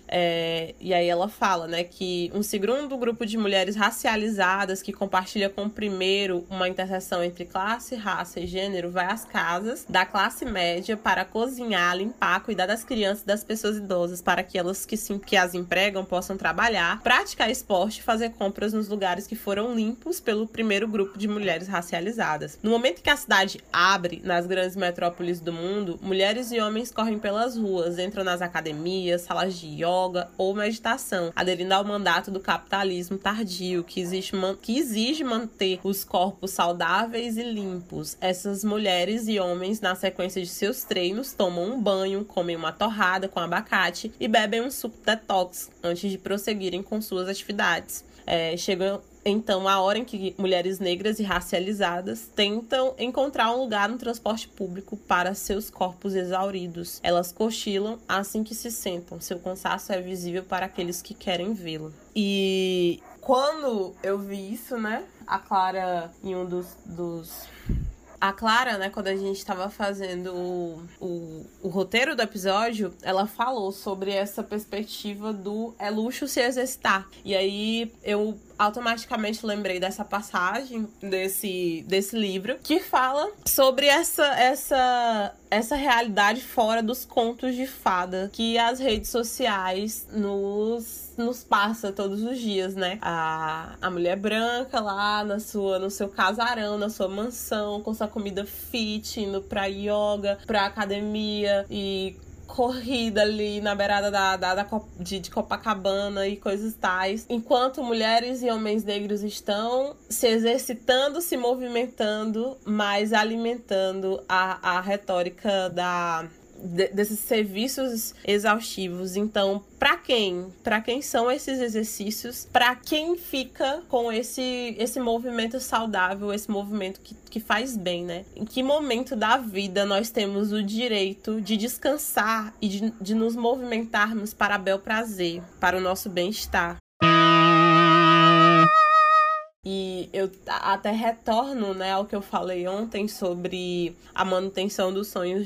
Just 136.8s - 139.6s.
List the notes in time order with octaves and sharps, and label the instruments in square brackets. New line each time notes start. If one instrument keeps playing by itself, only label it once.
[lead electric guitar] E3 [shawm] D#5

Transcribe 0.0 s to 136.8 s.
É, e aí ela fala, né, que um segundo grupo de mulheres racializadas que compartilha com o primeiro uma interseção entre classe, raça e gênero vai às casas da classe média para cozinhar, limpar, cuidar das crianças e das pessoas idosas para que elas que, que as empregam possam trabalhar, praticar esporte e fazer compras nos lugares que foram limpos pelo primeiro grupo de mulheres racializadas. No momento que a cidade abre nas grandes metrópoles do mundo, mulheres e homens correm pelas ruas, entram nas academias, salas de yoga ou meditação, aderindo ao mandato do capitalismo tardio que exige, que exige manter os corpos saudáveis e limpos. Essas mulheres e homens, na sequência de seus treinos, tomam um banho, comem uma torrada com abacate abacate e bebem um suco detox antes de prosseguirem com suas atividades. É, então a hora em que mulheres negras e racializadas tentam encontrar um lugar no transporte público para seus corpos exauridos. Elas cochilam assim que se sentam. Seu cansaço é visível para aqueles que querem vê-lo. E quando eu vi isso, né? A Clara, em um dos, dos a Clara, né, quando a gente estava fazendo o, o, o, roteiro do episódio, ela falou sobre essa perspectiva do é luxo se exercitar. E aí eu automaticamente lembrei dessa passagem desse, desse livro que fala sobre essa essa essa realidade fora dos contos de fada que as redes sociais nos nos passa todos os dias, né? A, a mulher branca lá na sua, no seu casarão, na sua mansão, com sua comida fit, indo pra yoga, pra academia e corrida ali na beirada da, da, da de, de, Copacabana e coisas tais. Enquanto mulheres e homens negros estão se exercitando, se movimentando, mas alimentando a, a retórica da de, desses serviços exaustivos. Então, para quem? Para quem são esses exercícios? Para quem fica com esse esse movimento saudável, esse movimento que, que faz bem, né? Em que momento da vida nós temos o direito de descansar e de, de nos movimentarmos para bel prazer, para o nosso bem-estar?